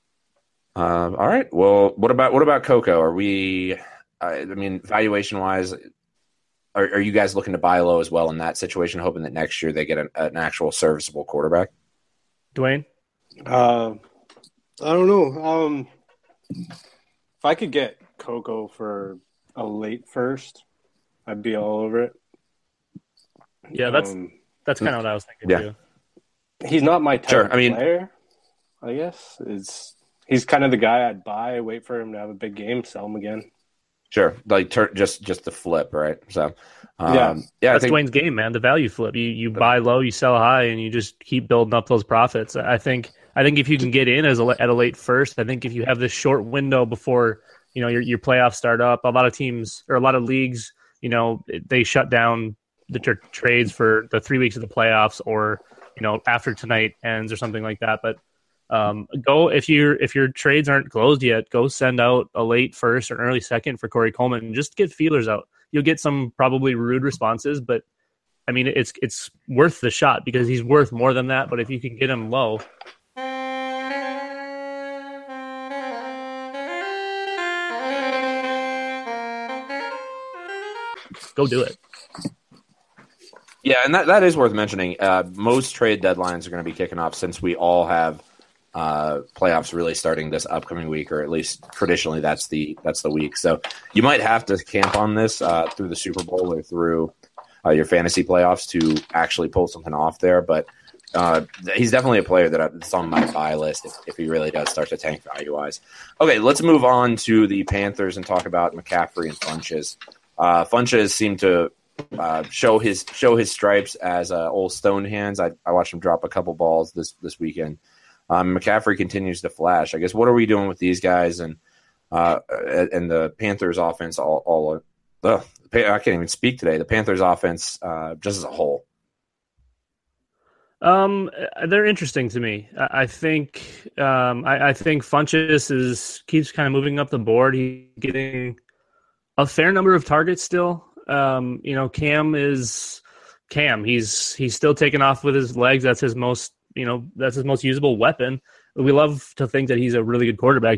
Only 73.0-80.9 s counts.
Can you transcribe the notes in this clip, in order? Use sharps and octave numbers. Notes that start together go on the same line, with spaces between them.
C4
C#4
C4
C#4
C#4
C4
C#4
C4
A#3
C4
C#4
F4
G4
G4
F4
A#3
C4
C#4
C4
C4
C4
C4
A#3
C4
C#4
A#4
C5
F4
G4
G#4
A#4